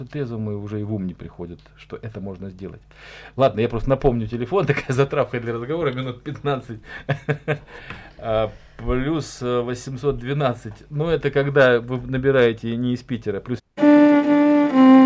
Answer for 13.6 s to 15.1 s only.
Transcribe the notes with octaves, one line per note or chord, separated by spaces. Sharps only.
D4
D4
C4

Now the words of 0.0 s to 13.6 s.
что трезвому уже и в ум не приходит, что это можно сделать. Ладно, я просто напомню телефон, такая затравка для разговора, минут 15. А, плюс 812, ну это когда вы набираете не из Питера, плюс